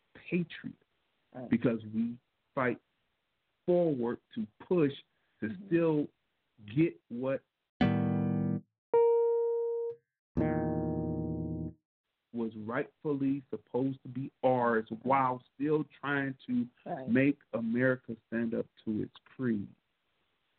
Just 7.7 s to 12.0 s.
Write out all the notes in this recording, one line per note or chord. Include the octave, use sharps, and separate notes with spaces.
A2 D#3 G3 B3
A#4
E2 A#2 D#3